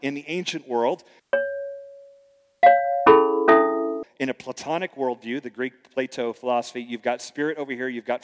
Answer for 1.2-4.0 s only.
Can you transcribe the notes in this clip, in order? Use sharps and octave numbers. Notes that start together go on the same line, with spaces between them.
C#5
C#5 F5
C#4 E4 G#4 A4 B5
C#4 D4 E4 A4 E5 D#6